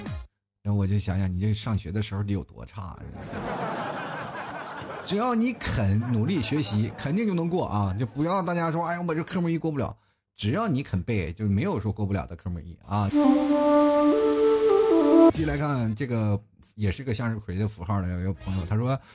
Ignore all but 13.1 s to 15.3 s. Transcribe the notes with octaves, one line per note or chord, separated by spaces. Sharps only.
D4
C4
D4
D4
A4
G4
A4
E4
D4
E4